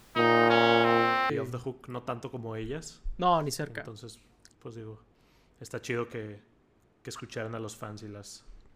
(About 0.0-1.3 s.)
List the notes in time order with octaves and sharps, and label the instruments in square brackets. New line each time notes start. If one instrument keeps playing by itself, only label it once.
[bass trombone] A#2 [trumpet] D#4
[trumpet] C#4
C4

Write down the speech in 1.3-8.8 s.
y Off the Hook no tanto como ellas. No, ni cerca. Entonces, pues digo, está chido que, que escucharan a los fans y las